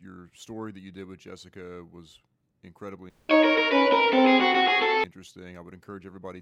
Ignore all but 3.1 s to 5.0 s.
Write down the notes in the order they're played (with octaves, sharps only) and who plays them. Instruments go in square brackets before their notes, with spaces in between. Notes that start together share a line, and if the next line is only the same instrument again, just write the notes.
[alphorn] D#4 [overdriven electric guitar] C#5
[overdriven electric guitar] A#4
A#4
[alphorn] C#4 [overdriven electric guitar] B4
[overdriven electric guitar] A#4
[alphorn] C4 [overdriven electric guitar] A4
[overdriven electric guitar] G#4
F#4
F#4
G#4
A4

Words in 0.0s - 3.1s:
Your story that you did with Jessica was incredibly